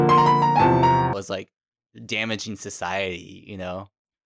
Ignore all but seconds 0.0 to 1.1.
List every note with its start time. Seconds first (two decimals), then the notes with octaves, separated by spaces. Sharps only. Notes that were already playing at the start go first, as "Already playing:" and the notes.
Already playing: D3 F3 A#3
0.09 C6
0.18 A#5
0.26 B5
0.42 A#5
0.56 G#5
0.59 E2 C3 F3 A5
0.83 A#5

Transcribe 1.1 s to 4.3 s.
was like damaging society. You know?